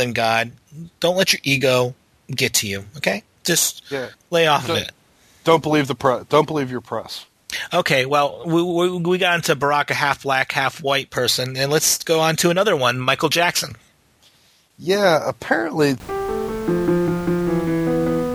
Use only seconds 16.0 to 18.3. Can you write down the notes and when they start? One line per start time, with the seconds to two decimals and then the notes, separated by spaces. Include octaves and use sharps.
16.09 G4
16.29 A3
16.48 A3
16.68 F3
16.88 F3
17.08 F3
17.27 F3
17.47 E3
17.67 E3
17.87 B3
18.06 B3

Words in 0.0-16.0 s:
than God. Don't let your ego get to you. Okay? Just Yeah. lay off of Don't- it. Don't believe the press. Don't believe your press. Okay, well, we, we, we got into Barack, a half black, half white person, and let's go on to another one, Michael Jackson. Yeah, apparently